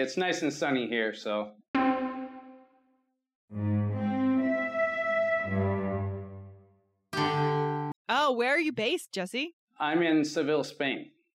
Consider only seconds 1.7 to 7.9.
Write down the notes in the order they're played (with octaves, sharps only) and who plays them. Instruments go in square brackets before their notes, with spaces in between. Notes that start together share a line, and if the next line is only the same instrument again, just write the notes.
[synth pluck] C4
[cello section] G#2
C4
E5
G2
[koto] D3 G4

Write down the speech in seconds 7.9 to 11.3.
Oh, where are you based, Jesse? I'm in Seville, Spain.